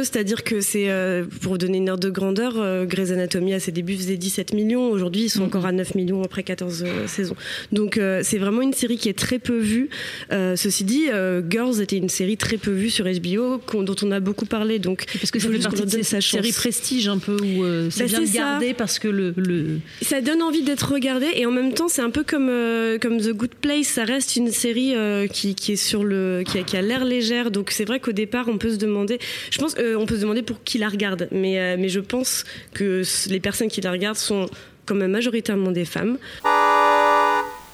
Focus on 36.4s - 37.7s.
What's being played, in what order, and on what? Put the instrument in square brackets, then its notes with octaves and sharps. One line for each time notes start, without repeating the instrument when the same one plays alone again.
[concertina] D4 G#4 B4 D5 A#5